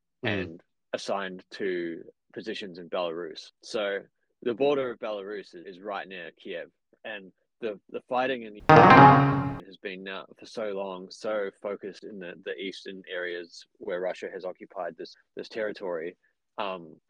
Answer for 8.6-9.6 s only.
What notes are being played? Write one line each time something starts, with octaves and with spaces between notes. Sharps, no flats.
D#3
A#2
F#3
C4
C#3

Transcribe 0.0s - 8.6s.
Mm. and assigned to positions in Belarus. So the border of Belarus is, is right near Kiev, and the the fighting in